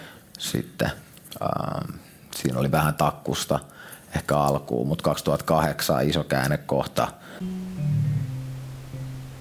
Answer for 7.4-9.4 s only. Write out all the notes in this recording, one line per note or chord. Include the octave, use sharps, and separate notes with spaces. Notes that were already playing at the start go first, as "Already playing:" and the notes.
F#3
D3
A2
B2
C3
C3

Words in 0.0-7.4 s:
sitten ähm, siinä oli vähän takkusta ehkä alkuun, mutta 2008 iso käännekohta,